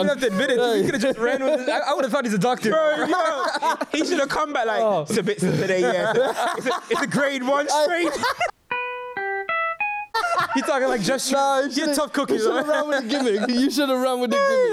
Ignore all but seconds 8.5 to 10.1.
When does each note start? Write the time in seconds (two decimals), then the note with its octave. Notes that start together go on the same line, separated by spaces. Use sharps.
8.71 B4
9.17 G4
9.49 E5
9.80 G#5